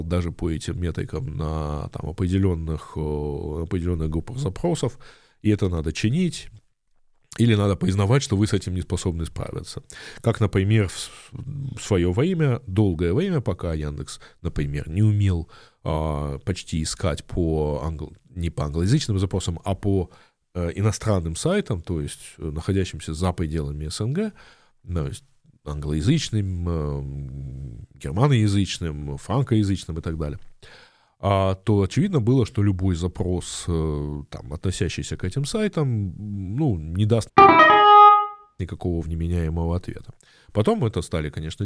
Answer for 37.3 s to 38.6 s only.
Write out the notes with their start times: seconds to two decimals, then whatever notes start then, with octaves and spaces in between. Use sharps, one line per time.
37.38 G4
37.49 E4
37.59 D#5
37.70 G#4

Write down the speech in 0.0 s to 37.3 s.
даже по этим метрикам на там, определенных, определенных группах запросов, и это надо чинить, или надо признавать, что вы с этим не способны справиться. Как, например, в свое время, долгое время, пока Яндекс, например, не умел а, почти искать по англ... не по англоязычным запросам, а по иностранным сайтам, то есть находящимся за пределами СНГ, то есть англоязычным, а, германоязычным, франкоязычным и так далее а, то очевидно было, что любой запрос, э, там, относящийся к этим сайтам, ну, не даст